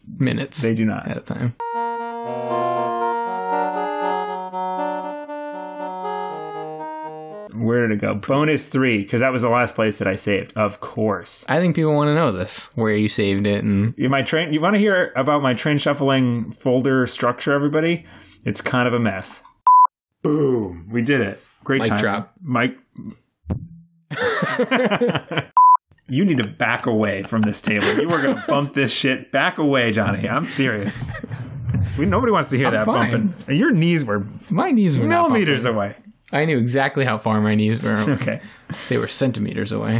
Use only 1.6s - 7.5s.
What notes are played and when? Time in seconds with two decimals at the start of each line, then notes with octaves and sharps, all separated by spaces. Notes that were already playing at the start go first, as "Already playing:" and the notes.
Already playing: A#4
1.74 A#3
1.99 A#3
2.25 B2
2.50 F4
2.76 A#3
3.00 A#4
3.26 F#3
3.51 D4
3.76 G#4
4.02 F#3
4.27 F#3
4.52 F#3
4.78 D4
5.03 D4
5.28 D4
5.53 F#3
5.79 F#3
6.04 G#4
6.29 D#3
6.54 D#3
6.79 D#4
7.04 D#3
7.30 G#3